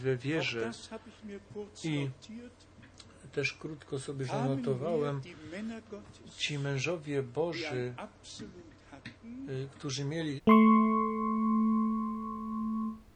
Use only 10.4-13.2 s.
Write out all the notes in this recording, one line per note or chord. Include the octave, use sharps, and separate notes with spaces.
A3 C6 C#6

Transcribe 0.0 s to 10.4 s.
we wierze i też krótko sobie zanotowałem, ci mężowie Boży, y, którzy mieli